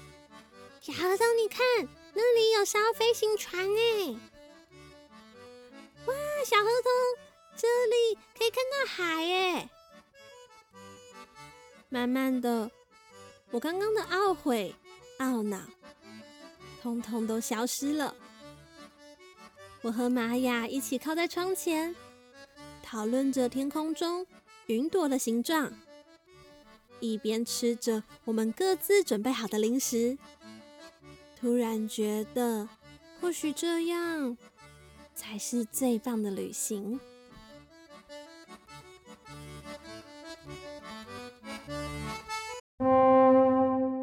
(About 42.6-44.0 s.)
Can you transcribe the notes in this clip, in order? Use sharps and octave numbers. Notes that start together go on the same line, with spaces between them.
C4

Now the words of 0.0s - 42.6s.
小河童，你看那里有艘飞行船哎！哇，小河童，这里可以看到海哎！慢慢的，我刚刚的懊悔、懊恼。通通都消失了。我和玛雅一起靠在窗前，讨论着天空中云朵的形状，一边吃着我们各自准备好的零食。突然觉得，或许这样才是最棒的旅行。